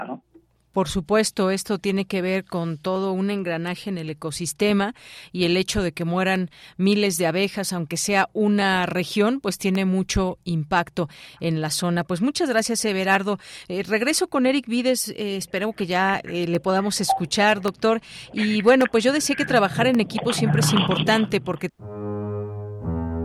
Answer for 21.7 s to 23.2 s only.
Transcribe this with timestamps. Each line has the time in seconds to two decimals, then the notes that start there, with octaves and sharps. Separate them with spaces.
21.82 G#2
22.82 E2